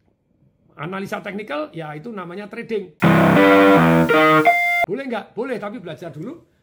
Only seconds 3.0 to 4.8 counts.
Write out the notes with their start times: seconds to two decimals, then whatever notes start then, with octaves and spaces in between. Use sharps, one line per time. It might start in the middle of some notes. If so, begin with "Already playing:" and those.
3.04 G2 E3
3.36 D4 B4
3.76 E2
4.10 D#4 A#4
4.47 F5